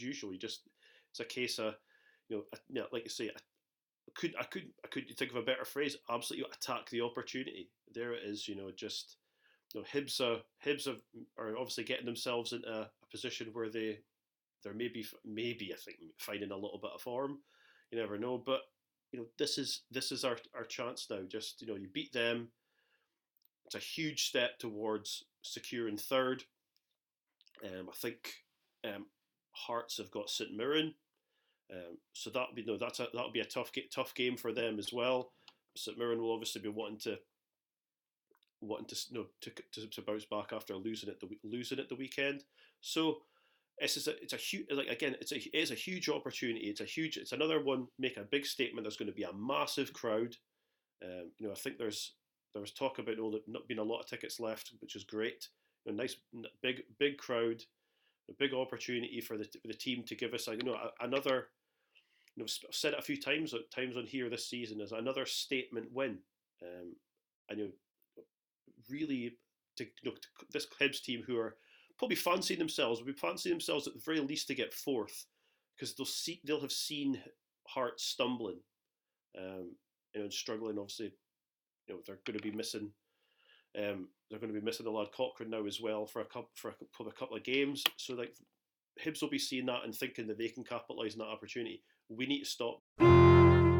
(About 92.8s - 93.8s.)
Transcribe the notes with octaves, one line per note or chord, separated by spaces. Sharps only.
F2 C3 F4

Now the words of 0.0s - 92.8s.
usual. You just it's a case of, you know, you know like you say, I could I could I couldn't think of a better phrase. Absolutely attack the opportunity. There it is. You know, just you know, Hibs are Hibs are, are obviously getting themselves into a, position where they they're maybe maybe I think finding a little bit of form. You never know, but you know this is this is our our chance now. Just you know you beat them. It's a huge step towards securing third. Um, I think um, Hearts have got St Mirren, um, so that'll be no that's a, that'll be a tough tough game for them as well. St Mirren will obviously be wanting to wanting to you know, to, to, to bounce back after losing it the losing it the weekend. So it's a, it's a huge like again it's a it is a huge opportunity. It's a huge it's another one make a big statement. There's going to be a massive crowd. Um, you know I think there's there was talk about all not being a lot of tickets left, which is great. A nice big big crowd, a big opportunity for the the team to give us you know another. You know, I've said it a few times times on here this season as another statement win. Um, and you know, really to you know, this Hibs team who are probably fancying themselves, will be fancying themselves at the very least to get fourth, because they'll see they'll have seen Hearts stumbling, um, you know, and struggling. Obviously, you know they're going to be missing. Um, they're going to be missing the lad Cochrane now as well for a couple for a, couple of games. So like Hibs will be seeing that and thinking that they can capitalise on that opportunity. We need to stop